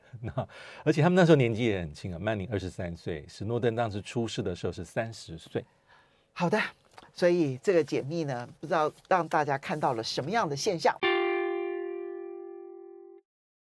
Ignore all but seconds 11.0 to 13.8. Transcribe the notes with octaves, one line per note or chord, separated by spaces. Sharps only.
F4 G4